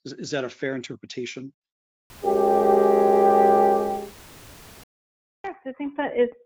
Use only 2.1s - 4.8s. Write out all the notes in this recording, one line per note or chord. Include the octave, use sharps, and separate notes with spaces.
F#2 G#3 G4